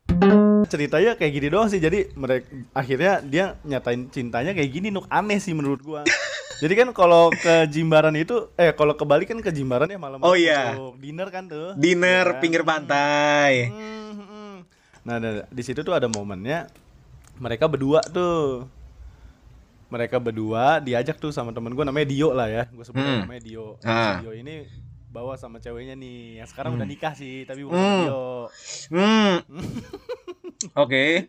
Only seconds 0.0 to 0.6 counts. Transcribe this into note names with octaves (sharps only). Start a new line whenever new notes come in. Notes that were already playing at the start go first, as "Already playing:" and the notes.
F3
G3
G#3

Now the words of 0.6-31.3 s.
ceritanya kayak gini doang sih. Jadi mereka akhirnya dia nyatain cintanya kayak gini Nuk aneh sih menurut gua. Jadi kan kalau ke Jimbaran itu, eh kalau ke Bali kan ke Jimbaran ya malam Oh, iya. dinner kan tuh. Dinner kan? pinggir pantai. Hmm, hmm. Nah, nah, di situ tuh ada momennya mereka berdua tuh. Mereka berdua diajak tuh sama temen gue namanya Dio lah ya. Gue sebut Hmm. namanya Dio. Ah. Dio ini bawa sama ceweknya nih. Yang sekarang udah nikah sih, tapi bukan Hmm. Dio. Hmm. Oke.